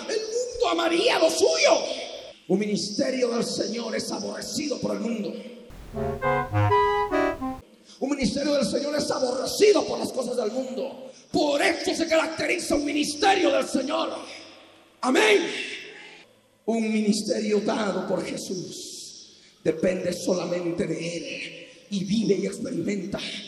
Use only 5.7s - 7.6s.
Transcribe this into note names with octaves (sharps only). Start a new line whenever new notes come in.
D#2 C#3 A3
C#3 B3 G#4 B4 C5
G#2
G#4 B5
D4 E4 F#4 G4 D5 D#5
C4